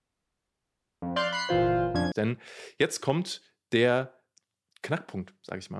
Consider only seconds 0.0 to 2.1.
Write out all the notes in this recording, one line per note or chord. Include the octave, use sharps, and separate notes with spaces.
F2
D5 F5 C6 F#6 G6
B5 F#6 C7
G1 A#2 E3 F4 C5
F2 F3 C#4 D4 G#6